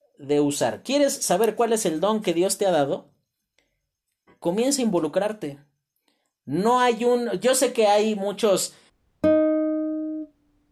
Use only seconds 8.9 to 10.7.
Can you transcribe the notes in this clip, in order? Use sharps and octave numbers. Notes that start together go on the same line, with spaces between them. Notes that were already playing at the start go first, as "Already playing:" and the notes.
D#4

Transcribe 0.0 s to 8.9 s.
de usar. ¿Quieres saber cuál es el don que Dios te ha dado? Comienza a involucrarte. No hay un... Yo sé que hay muchos